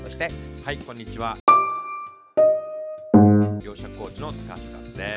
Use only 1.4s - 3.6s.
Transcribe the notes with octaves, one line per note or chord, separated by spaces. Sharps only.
D6
D#5
G#2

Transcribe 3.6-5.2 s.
両者コーチの高橋和です。